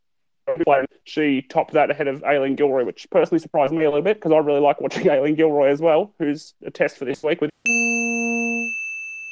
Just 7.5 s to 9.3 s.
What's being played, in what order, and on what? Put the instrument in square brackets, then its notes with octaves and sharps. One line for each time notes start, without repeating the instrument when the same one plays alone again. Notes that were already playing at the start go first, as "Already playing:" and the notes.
[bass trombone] A#3 [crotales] E7